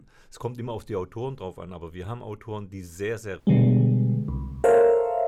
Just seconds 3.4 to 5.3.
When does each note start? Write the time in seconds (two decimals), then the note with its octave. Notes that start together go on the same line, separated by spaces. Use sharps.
3.47 B2 D3 G3 G#3
4.28 C2
4.64 A4 A#4 C5 C#5 E5 F5